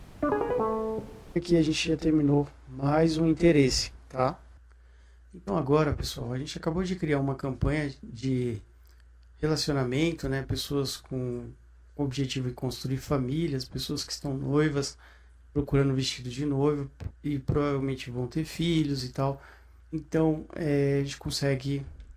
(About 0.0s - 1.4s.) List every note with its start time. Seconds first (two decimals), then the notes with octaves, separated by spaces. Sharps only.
0.23 D4
0.32 G#4
0.41 A#4
0.50 B4
0.60 A3